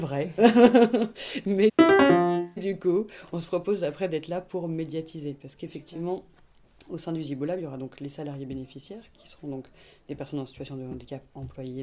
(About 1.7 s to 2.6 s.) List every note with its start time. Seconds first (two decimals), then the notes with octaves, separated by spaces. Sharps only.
1.79 E4
1.89 G4
1.99 C#4
2.09 F3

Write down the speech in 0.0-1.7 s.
vrai. Mais